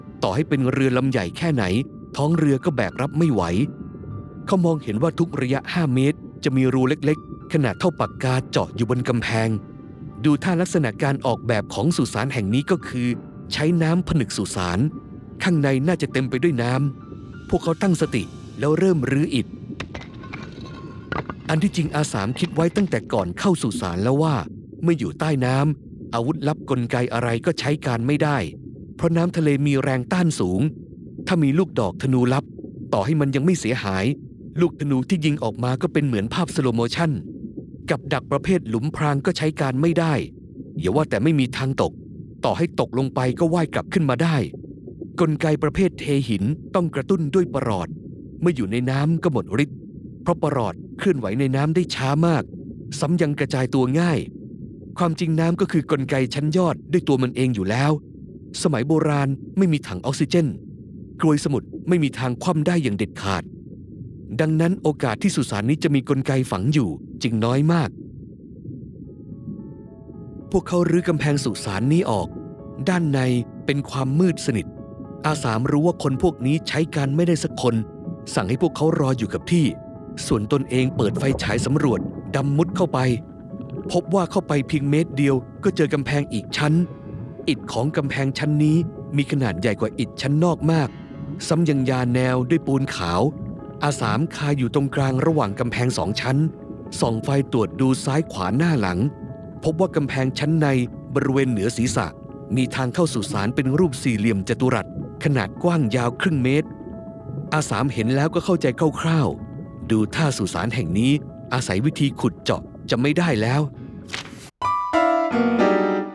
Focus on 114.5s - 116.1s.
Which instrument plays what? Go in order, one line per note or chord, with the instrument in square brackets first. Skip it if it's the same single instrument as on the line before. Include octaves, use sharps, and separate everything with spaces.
[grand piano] B5 D6
D4 E4 E5 F5 B5
B1 A#3 B3
F#3 G3 D4 D#4 G4 G#4